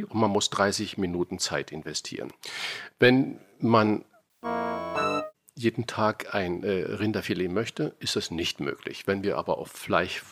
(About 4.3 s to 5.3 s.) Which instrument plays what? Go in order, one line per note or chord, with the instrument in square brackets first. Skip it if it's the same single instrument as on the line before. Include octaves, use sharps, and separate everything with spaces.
[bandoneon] F2 E4 C#6 [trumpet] A#3
[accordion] G2 E6 [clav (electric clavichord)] D3 [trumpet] D#5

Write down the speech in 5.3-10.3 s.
jeden Tag ein äh, Rinderfilet möchte, ist das nicht möglich. Wenn wir aber auf Fleisch,